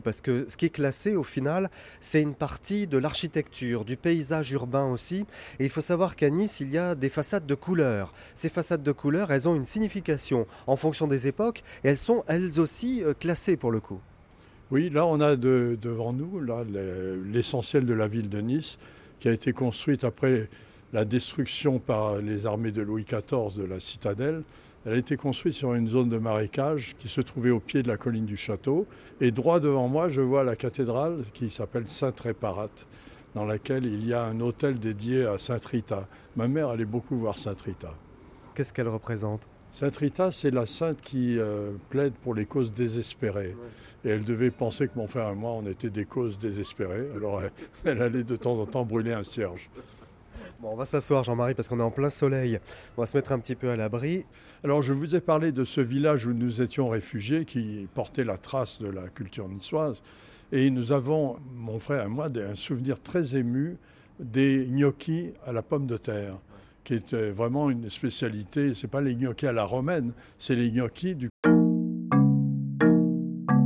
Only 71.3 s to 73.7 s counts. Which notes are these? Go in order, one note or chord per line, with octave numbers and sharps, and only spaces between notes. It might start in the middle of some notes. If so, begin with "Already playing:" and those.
F3 A#3 D#4 A#4
C#3 G#3 C#4
F3 A#3 D#4 A#4
C#3 G#3 B3